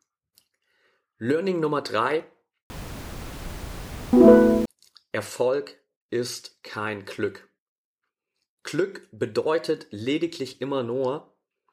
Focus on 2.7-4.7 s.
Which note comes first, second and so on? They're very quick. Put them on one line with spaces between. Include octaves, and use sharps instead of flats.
B3 F#4 E4 A3 B4